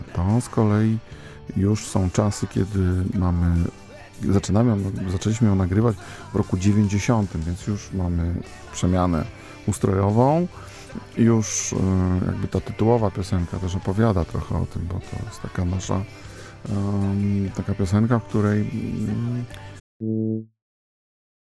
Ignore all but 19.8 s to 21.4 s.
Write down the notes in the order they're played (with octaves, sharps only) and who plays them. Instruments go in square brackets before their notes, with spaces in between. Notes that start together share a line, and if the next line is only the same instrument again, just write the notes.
[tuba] A2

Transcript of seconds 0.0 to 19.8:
To z kolei już są czasy, kiedy mamy, zaczynamy, zaczęliśmy ją nagrywać w roku 90, więc już mamy przemianę ustrojową. Już e, jakby ta tytułowa piosenka też opowiada trochę o tym, bo to jest taka nasza taka piosenka, w której mm,